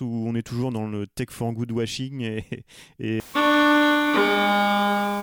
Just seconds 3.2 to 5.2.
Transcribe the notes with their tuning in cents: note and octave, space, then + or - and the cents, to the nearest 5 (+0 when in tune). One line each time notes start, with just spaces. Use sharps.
D4 +15 C#6 +0
G#3 -35 D6 +15